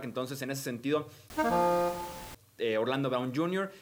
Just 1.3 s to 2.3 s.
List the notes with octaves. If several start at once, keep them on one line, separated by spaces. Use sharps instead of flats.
D#4
A#3
F3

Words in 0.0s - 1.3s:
Entonces, en ese sentido,